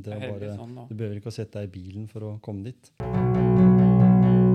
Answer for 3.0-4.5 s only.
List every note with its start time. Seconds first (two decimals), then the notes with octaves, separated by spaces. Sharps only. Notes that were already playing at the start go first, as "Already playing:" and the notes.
Already playing: B1
3.13 B2 F#3
3.34 B1
3.56 B2 F#3
3.78 B1
4.00 B2 F#3
4.22 B1